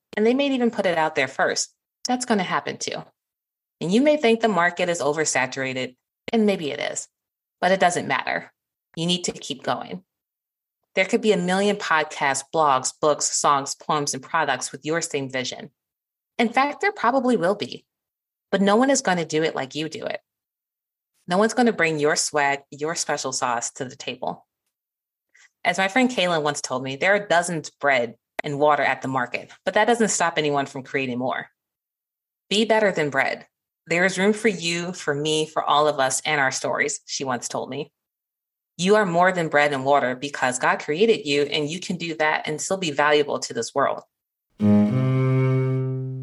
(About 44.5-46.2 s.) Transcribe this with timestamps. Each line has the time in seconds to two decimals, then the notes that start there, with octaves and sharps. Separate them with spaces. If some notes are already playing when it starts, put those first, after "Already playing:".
44.61 G#2
44.93 C3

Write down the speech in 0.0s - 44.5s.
and they may even put it out there first. That's going to happen too. And you may think the market is oversaturated, and maybe it is, but it doesn't matter. You need to keep going. There could be a million podcasts, blogs, books, songs, poems, and products with your same vision. In fact, there probably will be, but no one is going to do it like you do it. No one's going to bring your swag, your special sauce to the table. As my friend Kaylin once told me, there are dozens of bread and water at the market, but that doesn't stop anyone from creating more. Be better than bread. There is room for you, for me, for all of us and our stories, she once told me. You are more than bread and water because God created you and you can do that and still be valuable to this world.